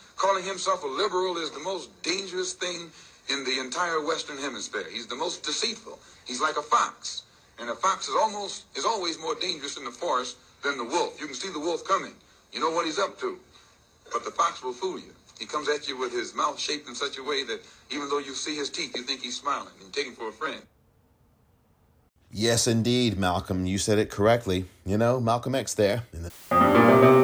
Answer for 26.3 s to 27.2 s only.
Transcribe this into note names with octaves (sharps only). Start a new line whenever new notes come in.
F2
G2
A#2
C3
C3